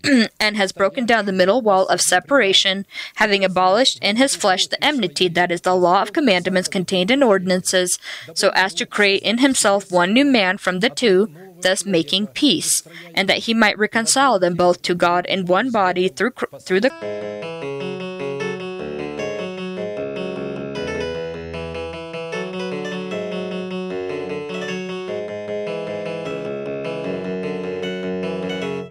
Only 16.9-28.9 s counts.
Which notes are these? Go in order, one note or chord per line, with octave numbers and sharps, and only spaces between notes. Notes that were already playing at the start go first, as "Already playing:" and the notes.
Already playing: E4
G#2
G#2
E3
C#3
F#3
F#3
C#3
F#3 A4
F#3
D2
D3
G#2 C#5
F#3
F#3
G#2
C#2
F#3
C#2
C#2
E2 B4
A4
E2
B4
E2
E2
E3
E3
E3
E3
F#3 A4
F#3
B4
D3
D5
F#3
G#2 E5
F#3
F#3
F#3
F#2
D3
D3
F#3 E5
D5
F#3 C#5
F#3
G#2
G#2
G#2
E3
G#2
E3
C#2 E5
C#2
C#2
E3
F#2
F#2
D3
F#2
F#2 F#5
F#2
E3
F#2
F#5
C#3 E5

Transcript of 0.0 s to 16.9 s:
and has broken down the middle wall of separation, having abolished in his flesh the enmity, that is, the law of commandments contained in ordinances, so as to create in himself one new man from the two thus making peace, and that he might reconcile them both to God in one body through, through the